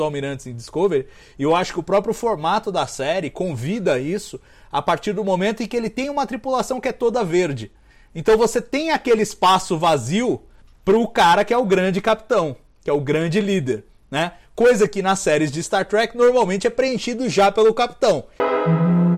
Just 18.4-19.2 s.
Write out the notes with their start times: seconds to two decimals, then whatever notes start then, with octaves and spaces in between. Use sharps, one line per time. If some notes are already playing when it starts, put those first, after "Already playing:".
Already playing: C4 D#4 G#4 B4 E5
18.66 E3
18.79 E3
18.85 F3